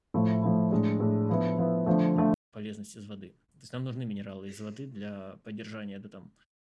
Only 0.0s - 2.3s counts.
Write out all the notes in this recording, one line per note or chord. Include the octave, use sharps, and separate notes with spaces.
A2 F3 A3 E4
A2 F3 A3 E4
A2 G#3 D4
A2 G#3 D4
F3 B3 E4
F3 B3 E4
D3 F3 A3
D3 F3 A3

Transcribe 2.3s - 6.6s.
полезность из воды. То есть нам нужны минералы из воды для поддержания, да, там,